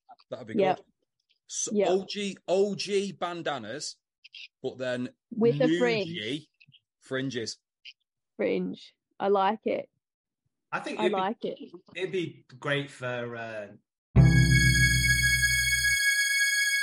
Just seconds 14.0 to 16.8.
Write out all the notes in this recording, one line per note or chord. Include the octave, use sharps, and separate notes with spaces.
B1 C3 E3 G#6 C#7